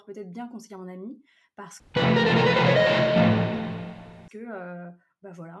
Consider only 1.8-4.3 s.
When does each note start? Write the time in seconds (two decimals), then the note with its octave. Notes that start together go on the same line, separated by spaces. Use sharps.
1.96 C3 F3 A3 B4
2.16 A#4
2.26 C3 F3 A3 A4
2.36 A#4
2.46 B4
2.56 C3 F3 A3 C5
2.66 C#5
2.76 D#5
2.86 C3 F3 A3
3.16 A2 F3 A3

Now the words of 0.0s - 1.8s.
peut-être bien conseiller un ami, parce